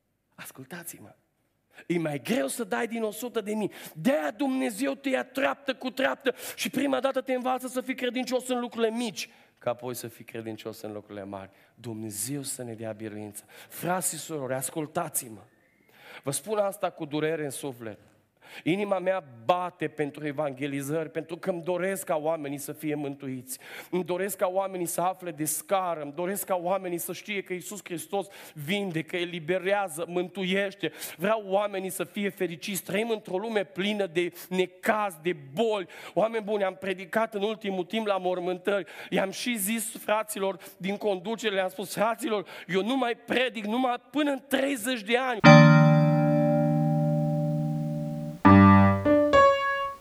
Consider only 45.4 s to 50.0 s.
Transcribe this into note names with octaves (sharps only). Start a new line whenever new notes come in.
D#3 F3 A#3 D4 D5 G5
G2
D4
C#5